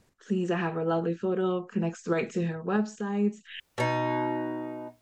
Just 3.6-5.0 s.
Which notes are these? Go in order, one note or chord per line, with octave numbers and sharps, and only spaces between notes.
B2 D#4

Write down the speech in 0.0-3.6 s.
please, I have her lovely photo, connects right to her website.